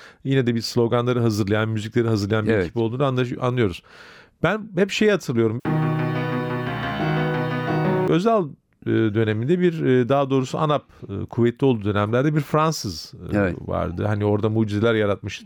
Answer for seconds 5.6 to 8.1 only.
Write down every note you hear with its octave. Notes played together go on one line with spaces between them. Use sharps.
B2 D#3
B2
B2
B3
B2
B2
C#2
C#2
D#3 F#4
B3
B2
B3
D#3 F#4
B2 F#3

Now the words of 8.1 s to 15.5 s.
Özel e, döneminde bir e, daha doğrusu ANAP e, kuvvetli olduğu dönemlerde bir Fransız evet. vardı. Hani orada mucizeler yaratmıştı.